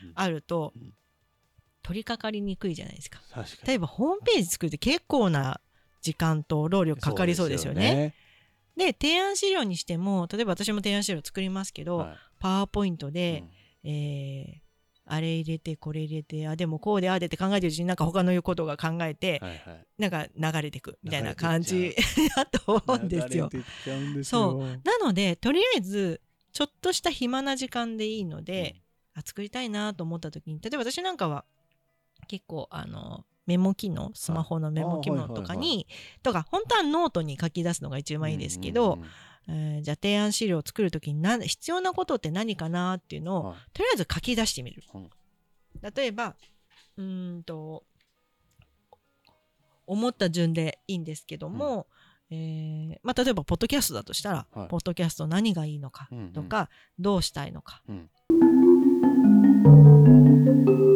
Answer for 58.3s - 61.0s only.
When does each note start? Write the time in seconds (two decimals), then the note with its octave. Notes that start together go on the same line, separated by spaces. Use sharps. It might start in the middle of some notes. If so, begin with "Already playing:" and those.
Already playing: E4
58.42 C4
58.62 F4
58.82 C#4
59.03 C4
59.24 G#3
59.44 C#4
59.65 D3
59.85 A4
60.06 B3
60.26 C#4
60.46 C5
60.67 G4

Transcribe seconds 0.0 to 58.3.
あるとうん。取り掛かりにくいじゃないですか。例えばホームページ作るって結構な時間と労力かかりそうですよね。で、提案資料にしても、例えば私も提案資料作りますけど、はい。パワーポイントうで、ん。えー、あれ入れて、これ入れて、あ、でもこうで、ああでって考えてるうちになんか他のことが考えて、はいはい。なんか流れてくみたいな感じだと思うんですよ。すそよ。なので、とりあえず、ちょっとした暇な時間でいいので、あ作りたいなと思った時に、例えば私なんかは結構あの、メモ機能、スマホのメモ機能とかに、とか、本当はノートに書き出すのが一番いいですけど、うんうんうんえーじゃあ提案資料を作るときに何必要なことって何かなっていうのを、はい。とりあえず書き出してみる。うん。例えば、うーんと、思った順でいいんですけども、えーまあ、例えば、ポッドキャストだとしたら、はい。ポッドキャスト何がいいのかとか、どうしたいのか、うん